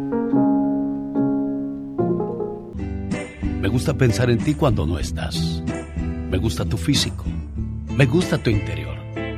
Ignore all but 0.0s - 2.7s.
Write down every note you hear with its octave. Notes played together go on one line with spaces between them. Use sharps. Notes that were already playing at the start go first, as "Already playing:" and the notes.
Already playing: C#3
A#3
C#3 G#3 C#4
C#3 G#3 C#4
A#2 F3 G#3 F4
F4
G#4
A#4
G#4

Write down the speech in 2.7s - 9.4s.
Me gusta pensar en ti cuando no estás. Me gusta tu físico. Me gusta tu interior.